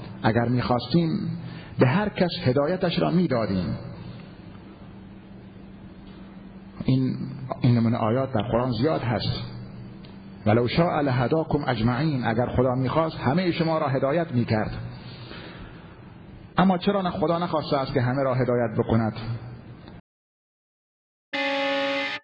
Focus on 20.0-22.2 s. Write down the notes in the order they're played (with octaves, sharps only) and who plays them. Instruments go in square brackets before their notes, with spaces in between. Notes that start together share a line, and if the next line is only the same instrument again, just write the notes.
[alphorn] C#4 [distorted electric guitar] D4 G#4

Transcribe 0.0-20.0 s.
اگر می‌خواستیم به هر کس هدایتش را می‌دادیم. این این نمونه آیات در قرآن زیاد هست. ولو شاء لهداکم اجمعین اگر خدا می‌خواست همه شما را هدایت می‌کرد. اما چرا نه خدا نخواسته است که همه را هدایت بکند؟